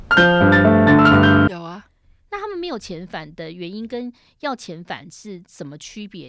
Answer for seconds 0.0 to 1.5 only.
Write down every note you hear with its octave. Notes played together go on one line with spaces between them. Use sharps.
F6
F3 G6
G2
A6
A3
D3 A6
E6
F6
G2
G6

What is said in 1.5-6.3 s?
有啊。那他们没有遣返的原因跟要遣返是什么区别？